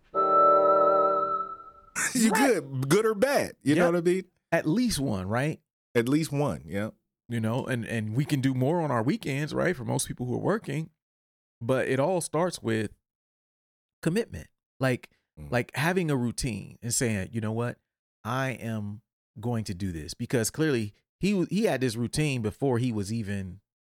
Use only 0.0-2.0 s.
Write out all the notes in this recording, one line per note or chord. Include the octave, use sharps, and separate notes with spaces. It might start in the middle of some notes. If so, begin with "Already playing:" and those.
A2 D#3 G3 E6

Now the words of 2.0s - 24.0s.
you Right. could, good or bad. You know what I mean? At least one, right? At least one. Yeah. You know, and and we can do more on our weekends, right? For most people who are working. But it all starts with commitment. Like Mm. like having a routine and saying, you know what? I am going to do this because clearly he he had this routine before he was even